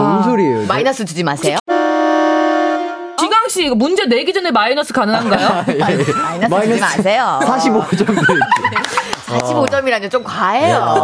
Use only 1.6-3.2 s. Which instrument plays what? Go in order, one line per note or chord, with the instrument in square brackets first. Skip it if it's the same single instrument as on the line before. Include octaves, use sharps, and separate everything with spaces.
[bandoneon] D#4 F#4 D5 [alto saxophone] F4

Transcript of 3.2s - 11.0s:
기강 씨 이거 문제 내기 전에 마이너스 가능한가요? 예, 예. 마이너스 주지 마세요. 45점 드릴게요. 45점이라뇨 좀 과해요.